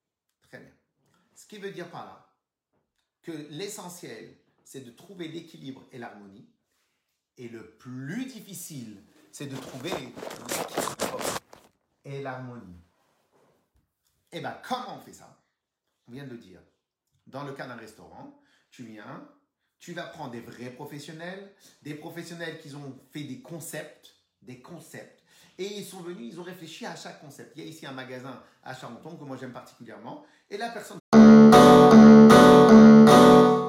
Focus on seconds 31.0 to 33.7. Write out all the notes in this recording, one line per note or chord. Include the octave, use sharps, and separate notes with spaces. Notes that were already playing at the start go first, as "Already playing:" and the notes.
D2
D3 F#3 B3
D2
D3 F#3 B3
D2
D3 F#3 B3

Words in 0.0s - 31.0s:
très bien. Ce qui veut dire par là que l'essentiel c'est de trouver l'équilibre et l'harmonie, et le plus difficile c'est de trouver l'équilibre et l'harmonie. Et eh bien comment on fait ça? On vient de le dire. Dans le cas d'un restaurant, tu viens, tu vas prendre des vrais professionnels, des professionnels qui ont fait des concepts, des concepts, et ils sont venus, ils ont réfléchi à chaque concept. Il y a ici un magasin à Charenton que moi j'aime particulièrement, et la personne,